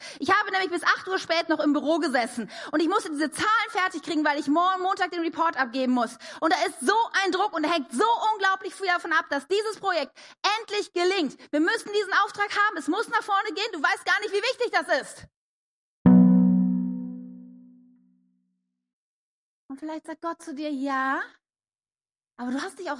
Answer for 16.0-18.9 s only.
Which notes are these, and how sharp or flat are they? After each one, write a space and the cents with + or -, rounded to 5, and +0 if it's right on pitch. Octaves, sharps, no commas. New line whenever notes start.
F#3 +0 B3 +10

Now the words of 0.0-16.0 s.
Ich habe nämlich bis 8 Uhr spät noch im Büro gesessen und ich musste diese Zahlen fertig kriegen, weil ich morgen Montag den Report abgeben muss. Und da ist so ein Druck und da hängt so unglaublich viel davon ab, dass dieses Projekt endlich gelingt. Wir müssen diesen Auftrag haben. Es muss nach vorne gehen. Du weißt gar nicht, wie wichtig das ist.